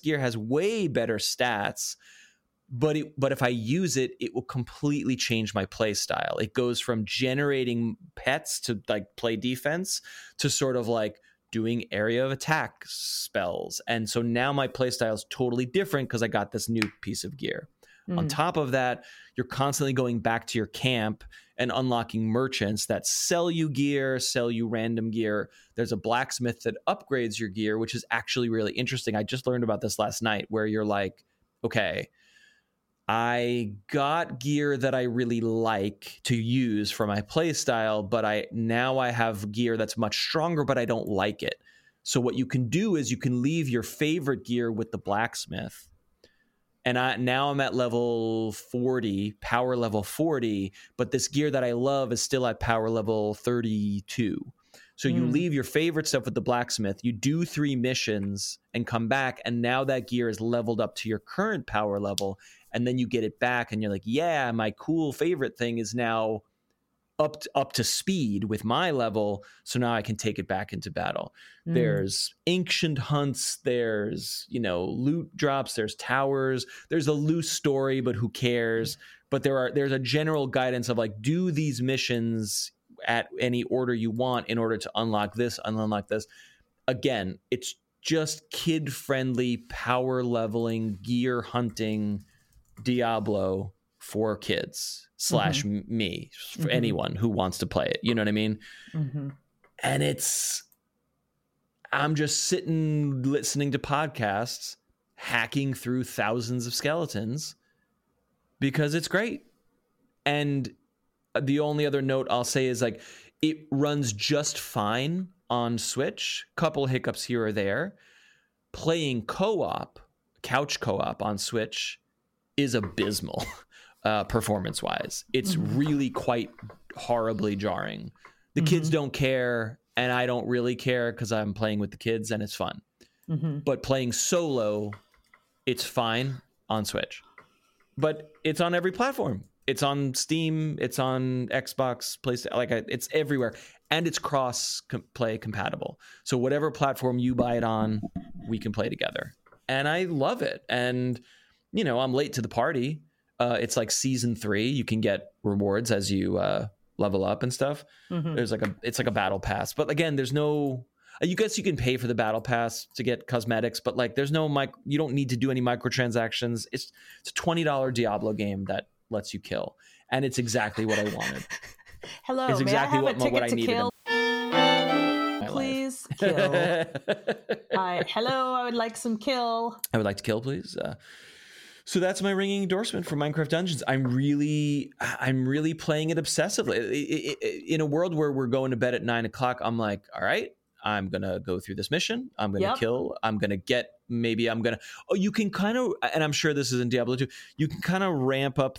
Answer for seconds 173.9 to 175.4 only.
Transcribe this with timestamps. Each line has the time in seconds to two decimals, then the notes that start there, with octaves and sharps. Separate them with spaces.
174.08 B3 A#4 A6
174.52 E3 C4 D5 F#5 A5
174.88 D4 G#4 E5 G5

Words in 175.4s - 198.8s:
my life. please? Kill. Hi. Hello, I would like some kill. I would like to kill, please. Uh, so that's my ringing endorsement for Minecraft Dungeons. I'm really, I'm really playing it obsessively. I- I- I- In a world where we're going to bed at nine o'clock, I'm like, all right, I'm gonna go through this mission. I'm gonna Yep. kill. I'm gonna get. Maybe I'm gonna. Oh, you can kind of, and I'm sure this is in Diablo 2. You can kind of ramp up